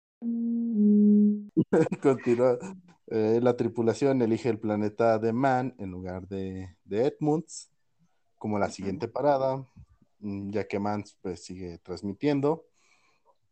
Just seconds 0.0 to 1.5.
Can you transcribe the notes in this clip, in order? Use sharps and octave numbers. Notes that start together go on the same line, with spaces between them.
A#3
G#3